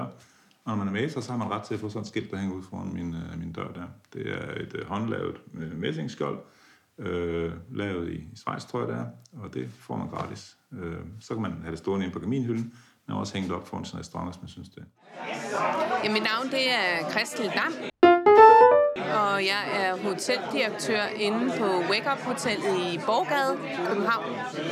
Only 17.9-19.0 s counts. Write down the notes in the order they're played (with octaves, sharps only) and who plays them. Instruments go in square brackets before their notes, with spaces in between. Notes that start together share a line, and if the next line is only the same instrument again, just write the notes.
[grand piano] F4
G#4
[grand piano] A4 [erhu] A5
[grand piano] A#4
B4
D5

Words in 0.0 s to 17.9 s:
Og når man er maitre, så har man ret til at få sådan et skilt, der hænger ud foran min, øh, min dør der. Det er et håndlavet messingskjold, øh, lavet i Schweiz, tror jeg det er, og det får man gratis. Øh, så kan man have det stående inde på kaminhylden, men også hængt op foran sin restaurant, hvis man synes det. Ja, mit navn det er Christel Dam,